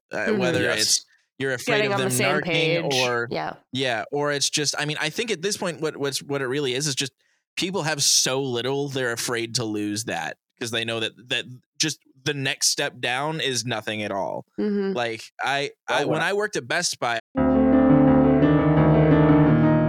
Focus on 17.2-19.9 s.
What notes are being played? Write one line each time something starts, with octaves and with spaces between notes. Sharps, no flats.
D2 C4
A3
D4
D3
D2
A3
D#3 D4
D3
D2
A3
D4
D3
A#2
D#4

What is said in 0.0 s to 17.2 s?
Uh, Mhm. Whether Yes. it's you're afraid getting of on them the same narking page. or yeah. yeah, or it's just I mean, I think at this point what what's what it really is is just people have so little they're afraid to lose that because they know that that just the next step down is nothing at all. hmm Like I, I Oh, when. I worked at Best Buy,